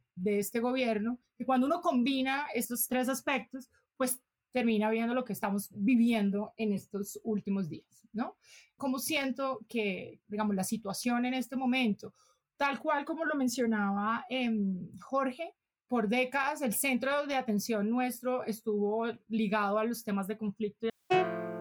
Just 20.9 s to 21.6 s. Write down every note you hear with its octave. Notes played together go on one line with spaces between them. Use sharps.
A2 F3 A3 F#4